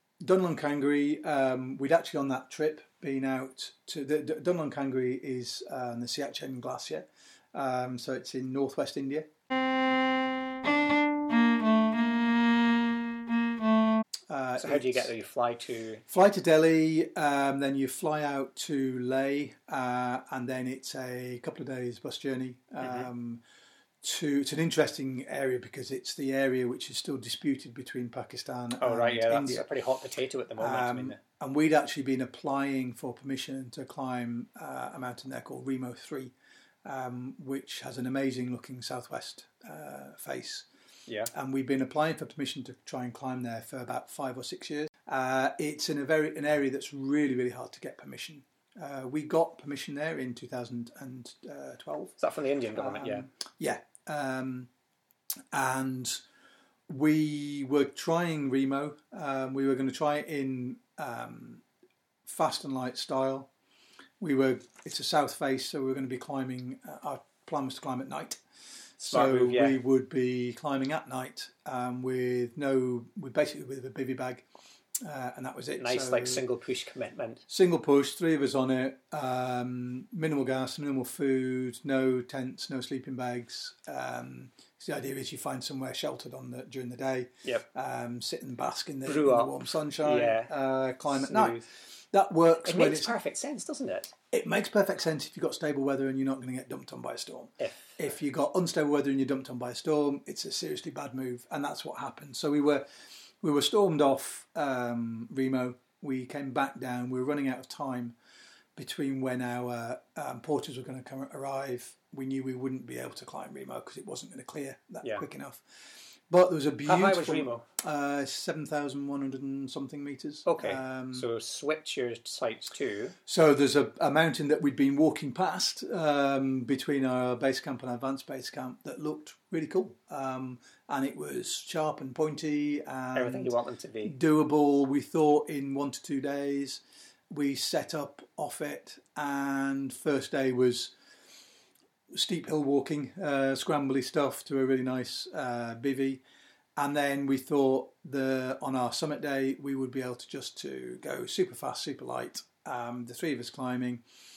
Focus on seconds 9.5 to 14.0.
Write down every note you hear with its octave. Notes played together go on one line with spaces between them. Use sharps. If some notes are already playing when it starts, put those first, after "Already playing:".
Already playing: C4
D4
A#3
A3
A#3
A#3
A3